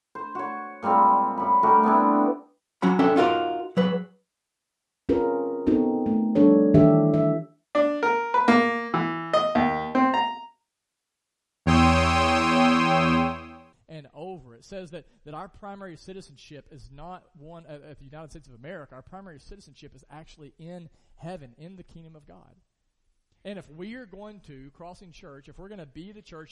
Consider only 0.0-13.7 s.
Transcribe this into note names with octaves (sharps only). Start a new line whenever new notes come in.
C5
F#4 C#5
A#2 G3 G#3 C4
F#2 B5
G3 A3 F#4 A#4
B3 C4 D4 E4
F#3 C#4 F#4 B5
C#4 D4 A4 E5 G5
D#4 F4 F#4 A#4
F#3 G#4 B4
C4 C#4 F4 G#4 A#4 B4
B3 C4 D#4 F#4 A4
A3
F3 G3 D4 A4 C#5
D#3 E3 D4 G4 A4 E5
E5
D4
A#4
B4
A#3
E3
D#5
D#2
C4
A#5
E2 C#5 G5 C6 D#6 E6